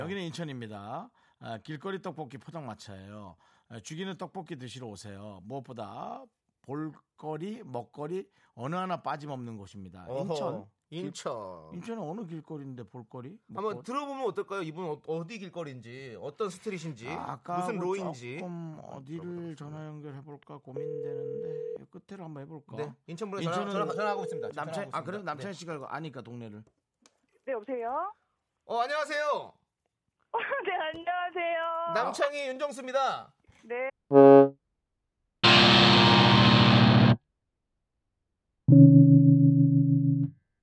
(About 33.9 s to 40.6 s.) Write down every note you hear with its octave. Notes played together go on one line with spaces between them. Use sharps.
C#3
C2 A#2
C3 D#3 C#4